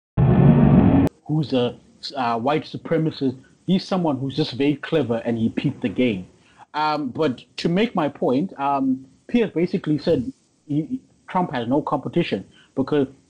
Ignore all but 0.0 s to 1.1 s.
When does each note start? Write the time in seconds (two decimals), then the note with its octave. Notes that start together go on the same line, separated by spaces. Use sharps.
0.18 D2 C3 E3
0.31 C#3 F3 F#3
0.45 D3 A#3
0.59 C#2 G3 A#3
0.72 G#2 E3 F#3 C#4
0.85 F1 E2 C#4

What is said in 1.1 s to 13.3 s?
who's a uh, white supremacist. He's someone who's just very clever and he peeped the game. Um, but to make my point, um, Piers basically said he, Trump has no competition because